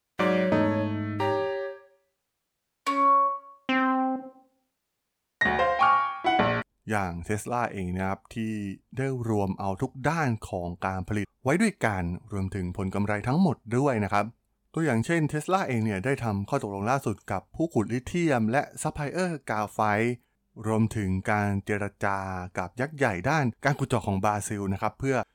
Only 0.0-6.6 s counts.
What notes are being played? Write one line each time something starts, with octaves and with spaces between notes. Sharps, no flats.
G#2 F#3 C#5 D5 D6
E2 G#2 A3 D#4
G4 C#5 A#5
C#4
C4
D2 A#6
C5 F5
G5 G#5 C#6 D6 F6
E4 F#5
A#1